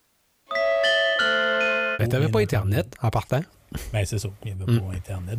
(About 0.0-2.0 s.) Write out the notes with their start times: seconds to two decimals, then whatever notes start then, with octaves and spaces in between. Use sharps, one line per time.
0.51 C#5 E5 D#6 B6
0.84 A6 F#7 G7
1.19 A3 C5 F6 F#6 F#7
1.61 D#7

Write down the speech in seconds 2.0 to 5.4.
Mais t'avais bien pas. Internet en partant? Ben, c'est ça. Il n'y avait Mm. pas Internet.